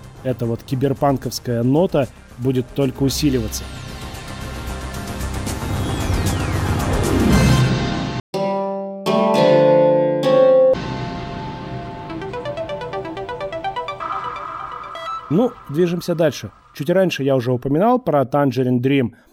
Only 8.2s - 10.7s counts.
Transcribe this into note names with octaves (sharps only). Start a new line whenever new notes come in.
G3
G3 A3
D3 F3 F4 B4
C4 C#4